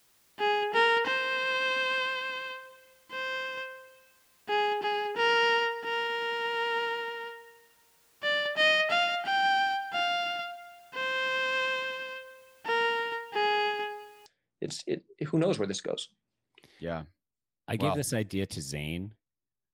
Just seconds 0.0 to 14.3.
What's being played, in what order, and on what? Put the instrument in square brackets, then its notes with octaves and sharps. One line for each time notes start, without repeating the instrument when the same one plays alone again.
[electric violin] G#4
A#4
C5
C5
G#4
G#4
A#4
A#4
D5
D#5
F5
G5
F5
C5
A#4
G#4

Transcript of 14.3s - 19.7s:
it's it who knows where this goes. Yeah. I gave this idea to zane